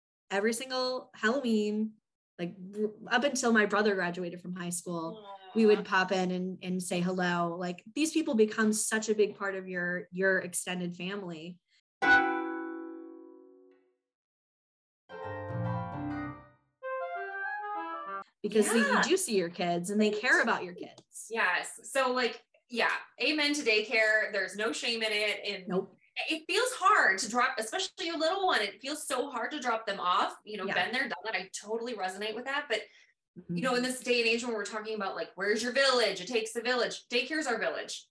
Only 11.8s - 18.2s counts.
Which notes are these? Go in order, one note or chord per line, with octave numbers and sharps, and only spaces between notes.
C#4 E4 F#4 B4 G5
A4 A#4 C5 G5
G2 G#4 G5 A5 A#6
A#1 A#2
F5 G5 A5 B5 C#6
C2 D4
F#5 D6 D#6 F#6 A#6 C7
C5
F5
G4
G5
G#5
G#4
E4
D5
G3